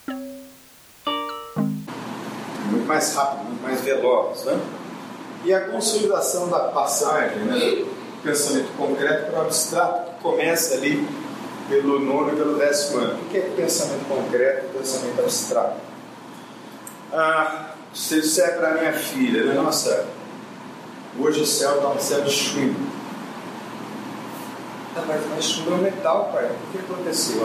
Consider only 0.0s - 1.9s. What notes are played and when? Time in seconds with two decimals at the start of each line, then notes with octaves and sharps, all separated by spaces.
0.08 C4 C#5
1.07 D4 A#4 D5
1.29 E6
1.56 D#3 G#3 C4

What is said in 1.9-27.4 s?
É muito mais rápido, muito mais veloz. Né? E a consolidação da passagem, né? Pensamento concreto para o abstrato, que começa ali pelo nono e pelo décimo ano. O que é pensamento concreto e pensamento abstrato? Ah, se isso é para minha filha, né? Nossa, hoje o céu está um céu de chumbo. Ah, mas, mas chumbo é metal, pai. O que aconteceu?